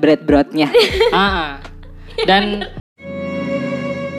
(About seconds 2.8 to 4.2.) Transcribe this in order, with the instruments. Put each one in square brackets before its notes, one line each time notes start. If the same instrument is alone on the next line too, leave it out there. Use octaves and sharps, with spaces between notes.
[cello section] F2 C#3 E3 G3 B3 C#5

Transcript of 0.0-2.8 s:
berat beratnya Ah, ah. Dan